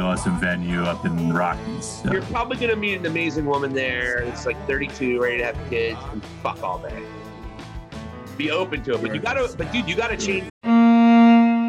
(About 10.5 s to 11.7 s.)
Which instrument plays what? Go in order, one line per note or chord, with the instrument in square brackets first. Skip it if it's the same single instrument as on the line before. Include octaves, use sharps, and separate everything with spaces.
[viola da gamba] A#3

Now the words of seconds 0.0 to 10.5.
awesome venue up in the Rockies. So, You're probably gonna meet an amazing woman there. It's like 32, ready to have kids, and fuck all day. Be open to it, but you gotta. But dude, you gotta change